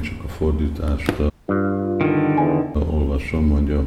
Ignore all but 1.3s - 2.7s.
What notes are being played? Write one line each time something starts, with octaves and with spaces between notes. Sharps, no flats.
G2 F4
D3 D#3
E2 G#5